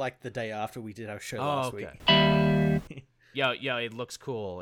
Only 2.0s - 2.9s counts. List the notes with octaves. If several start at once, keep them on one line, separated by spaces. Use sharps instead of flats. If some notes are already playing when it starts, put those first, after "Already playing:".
D#2 G3 E5 B5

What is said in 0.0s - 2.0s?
like the day after we did our show Oh, last okay.